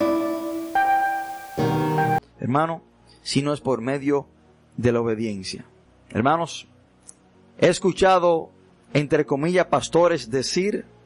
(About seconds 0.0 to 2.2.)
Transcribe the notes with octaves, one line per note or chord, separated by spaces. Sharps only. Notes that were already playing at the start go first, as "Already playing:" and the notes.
E4 D5
G5
B2 D#3 G3
G5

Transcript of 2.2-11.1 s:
hermano, si no es por medio de la obediencia. Hermanos, he escuchado, entre comillas, pastores decir